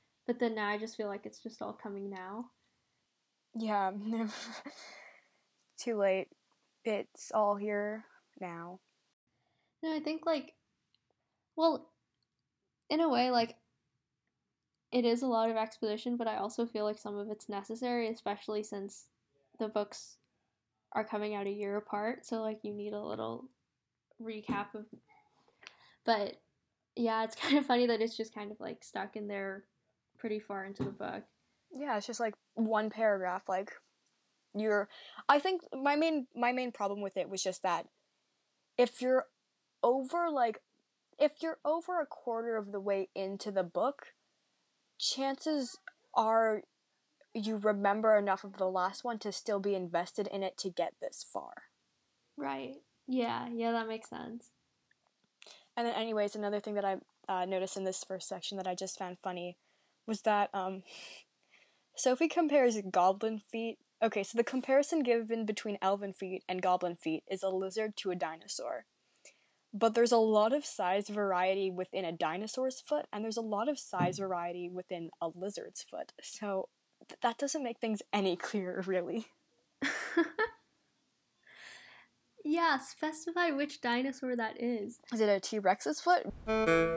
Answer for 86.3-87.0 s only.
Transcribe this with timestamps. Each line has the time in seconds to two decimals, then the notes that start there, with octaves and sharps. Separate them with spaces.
86.48 A3
86.66 E3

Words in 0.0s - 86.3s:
but then now I just feel like it's just all coming now. Yeah. Too late. It's all here now. No, I think like, well, in a way, like, it is a lot of exposition, but I also feel like some of it's necessary, especially since the books are coming out a year apart. So like, you need a little recap of But yeah, it's kind of funny that it's just kind of like stuck in there pretty far into the book. Yeah, it's just like one paragraph. Like you're, I think my main my main problem with it was just that if you're over like if you're over a quarter of the way into the book, chances are you remember enough of the last one to still be invested in it to get this far. Right. Yeah. Yeah, that makes sense. And then, anyways, another thing that I uh, noticed in this first section that I just found funny was that um, Sophie compares goblin feet. Okay, so the comparison given between elven feet and goblin feet is a lizard to a dinosaur. But there's a lot of size variety within a dinosaur's foot, and there's a lot of size variety within a lizard's foot. So th- that doesn't make things any clearer, really. yeah, specify which dinosaur that is. Is it a T Rex's foot?